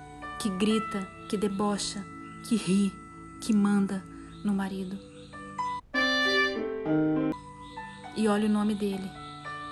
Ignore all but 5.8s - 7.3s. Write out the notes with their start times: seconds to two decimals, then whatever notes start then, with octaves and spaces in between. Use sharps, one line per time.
5.94 C4 D5
6.25 G4
6.56 A3
6.85 D#3
7.16 C4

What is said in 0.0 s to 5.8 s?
que grita, que debocha, que ri, que manda no marido.